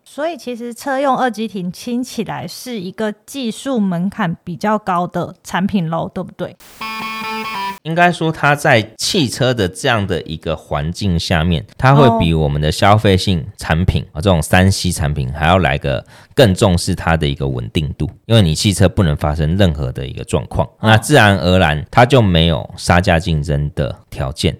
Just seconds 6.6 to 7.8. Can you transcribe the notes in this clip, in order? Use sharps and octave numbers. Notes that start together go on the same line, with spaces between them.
A3
A3
A3
A3
G3